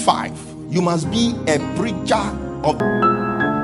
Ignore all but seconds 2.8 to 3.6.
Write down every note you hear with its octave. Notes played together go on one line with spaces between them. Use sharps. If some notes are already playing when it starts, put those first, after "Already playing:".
Already playing: C2 B2 G#3 G#6
E6
D3 A3 G#6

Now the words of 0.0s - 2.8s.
five. You must be a preacher of